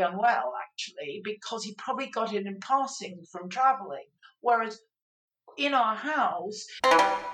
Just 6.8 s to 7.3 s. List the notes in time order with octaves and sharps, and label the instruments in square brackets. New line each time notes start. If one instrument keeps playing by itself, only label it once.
[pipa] C4
E3
G3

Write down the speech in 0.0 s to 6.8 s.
unwell actually because he probably got it in passing from traveling. Whereas in our house.